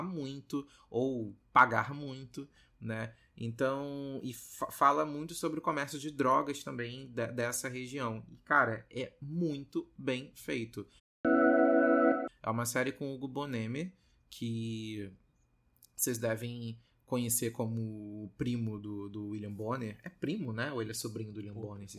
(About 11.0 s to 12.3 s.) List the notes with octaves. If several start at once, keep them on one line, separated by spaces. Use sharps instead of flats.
B3 C#4 E4 E5 F#5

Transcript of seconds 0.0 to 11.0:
muito ou pagar muito, né? Então, e fala muito sobre o comércio de drogas também de dessa região. E, cara, é muito bem feito.